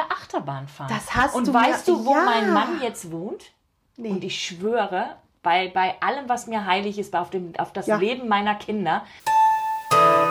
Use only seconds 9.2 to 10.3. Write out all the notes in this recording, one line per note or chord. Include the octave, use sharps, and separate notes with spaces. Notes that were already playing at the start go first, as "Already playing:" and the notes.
A5
D3 E3 D#6